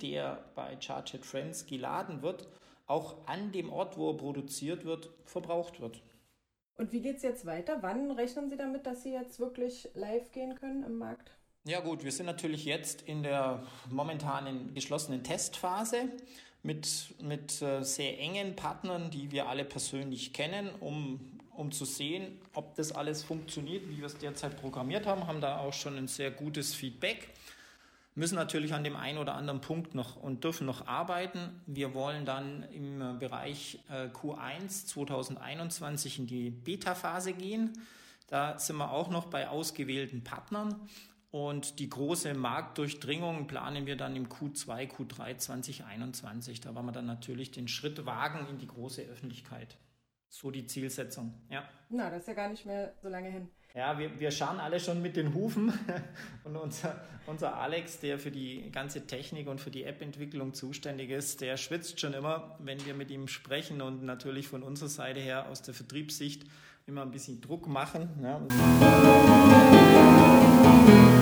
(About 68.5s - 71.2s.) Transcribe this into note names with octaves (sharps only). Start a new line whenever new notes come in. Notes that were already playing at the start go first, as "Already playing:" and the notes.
Already playing: B2
E2
D3 C#4 D#4
F#2 C#4 D#4
F#2 C#4 D#4
C#4
D3 C4 D4
E3 F4 G4
E2 D#4 F4
C4
E2 B3 C#4
E2 A#3 C4
E2 A3 B3
B2 G#3 A#3